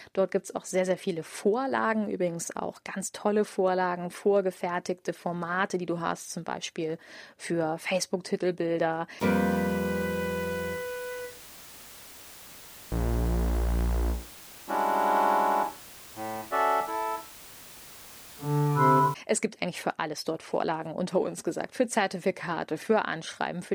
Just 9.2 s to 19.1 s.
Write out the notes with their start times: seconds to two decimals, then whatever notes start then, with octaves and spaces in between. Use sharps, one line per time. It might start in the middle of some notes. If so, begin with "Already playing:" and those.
9.21 F2 G3 A#3 B4
12.92 A#1
14.69 G3 G#3 C#4 D4 E4 F#4
16.16 A2
16.52 C#4 F#4 A4 D5 E5
16.88 E4 A4
18.40 D3
18.76 C3 B5 C6 E6 F#6